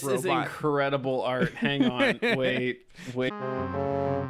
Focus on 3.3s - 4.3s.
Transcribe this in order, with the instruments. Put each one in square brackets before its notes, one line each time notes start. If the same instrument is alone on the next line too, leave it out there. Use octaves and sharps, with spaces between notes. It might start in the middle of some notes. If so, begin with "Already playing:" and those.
Already playing: [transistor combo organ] G#3
[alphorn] C3 [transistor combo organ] C4
[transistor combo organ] F#2
[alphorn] C#3 [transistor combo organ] A3
[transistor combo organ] F#2
C3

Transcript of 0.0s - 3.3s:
is incredible art. Hang on. Wait. Wait.